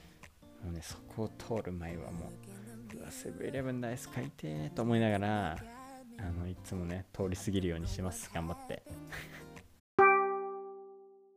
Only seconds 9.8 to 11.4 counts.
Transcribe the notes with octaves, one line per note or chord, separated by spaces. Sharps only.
G4